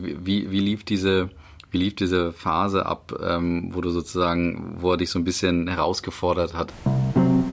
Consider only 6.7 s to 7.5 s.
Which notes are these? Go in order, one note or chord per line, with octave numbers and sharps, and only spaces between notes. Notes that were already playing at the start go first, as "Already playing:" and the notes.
C2
C3 F#3 C4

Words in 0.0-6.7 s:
wie, wie lief diese, wie lief diese Phase ab, ähm, wo du sozusagen, wo er dich so ein bisschen herausgefordert hat?